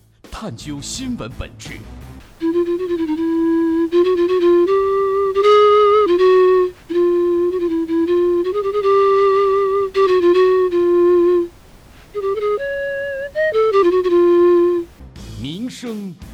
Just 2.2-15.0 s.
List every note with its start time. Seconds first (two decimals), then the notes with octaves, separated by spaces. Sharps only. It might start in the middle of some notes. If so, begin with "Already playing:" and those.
2.41 E4
2.53 F4
2.66 F4
2.78 F#4
2.88 F4
2.97 E4
3.07 D#4
3.17 E4
3.91 F4
4.04 F#4
4.16 F4
4.28 F#4
4.40 F4
4.67 G4
5.35 G4
5.43 G#4
6.07 F4
6.18 F#4
6.89 E4
6.93 F4
7.51 F#4
7.60 F4
7.69 E4
7.87 E4
8.07 F4
8.44 F#4
8.53 G#4
8.63 G4
8.73 G#4
8.83 G4
9.95 G4
10.08 F#4
10.21 F4
10.34 F#4
10.71 F4
12.14 G#4
12.22 G4
12.35 A4
12.40 G#4
12.59 C#5
13.34 D#5
13.53 A4
13.72 G4
13.84 F4
13.91 F#4
14.04 F#4
14.10 F4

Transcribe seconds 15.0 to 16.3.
民生